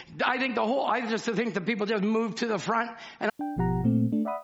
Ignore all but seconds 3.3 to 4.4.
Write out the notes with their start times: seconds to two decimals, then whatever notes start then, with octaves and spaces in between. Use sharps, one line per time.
3.39 D4 G5
3.56 G#1 B2 F3 G4 F#5 A#5
3.84 A#2 A3 C4
4.12 A3 D4
4.25 D5 E5 F#5 B5 D#6